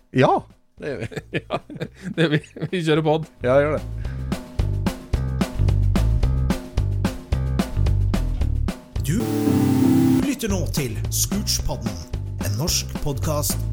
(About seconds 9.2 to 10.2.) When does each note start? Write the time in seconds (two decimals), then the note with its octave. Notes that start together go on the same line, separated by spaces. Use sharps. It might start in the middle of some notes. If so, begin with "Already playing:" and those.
Already playing: A2 D3
9.46 G2 C3
9.82 C3 E3